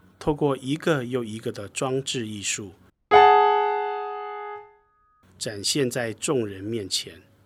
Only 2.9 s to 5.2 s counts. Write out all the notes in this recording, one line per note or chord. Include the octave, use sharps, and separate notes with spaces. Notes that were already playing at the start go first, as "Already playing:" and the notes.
G#4 F#5 A5